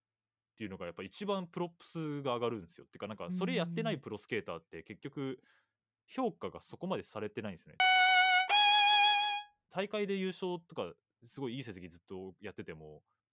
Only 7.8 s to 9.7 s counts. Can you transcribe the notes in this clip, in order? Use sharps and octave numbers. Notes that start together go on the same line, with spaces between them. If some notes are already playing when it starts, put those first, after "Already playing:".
Already playing: F#5
G#5